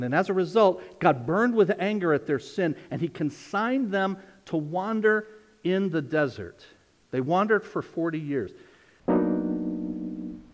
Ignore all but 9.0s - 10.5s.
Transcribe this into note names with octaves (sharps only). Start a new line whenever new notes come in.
F#3 A#3 B3 D4 D#4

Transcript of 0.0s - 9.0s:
And as a result, God burned with anger at their sin, and He consigned them to wander in the desert. They wandered for 40 years.